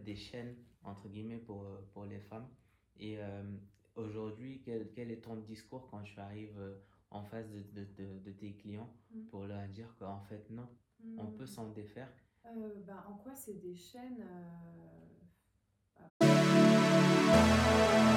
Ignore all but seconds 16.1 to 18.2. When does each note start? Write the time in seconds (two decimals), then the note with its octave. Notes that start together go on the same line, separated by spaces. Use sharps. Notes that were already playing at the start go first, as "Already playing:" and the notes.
16.21 D3 F#3 A3 E4 E5
17.33 E2 B2 A3 E5